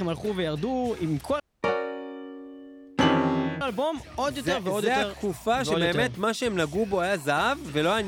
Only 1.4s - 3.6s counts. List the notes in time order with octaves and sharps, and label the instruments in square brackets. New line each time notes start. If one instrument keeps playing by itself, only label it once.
[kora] C#4 F#4 [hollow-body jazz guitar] A#4 [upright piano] D5
[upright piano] F2 C#4 F#7 [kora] D#3 E3 [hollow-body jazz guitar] C4 G4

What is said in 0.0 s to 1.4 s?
הם הלכו וירדו עם כל